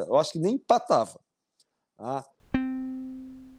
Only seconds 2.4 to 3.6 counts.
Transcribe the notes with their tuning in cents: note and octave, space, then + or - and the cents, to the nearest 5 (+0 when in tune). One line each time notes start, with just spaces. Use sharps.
C4 -10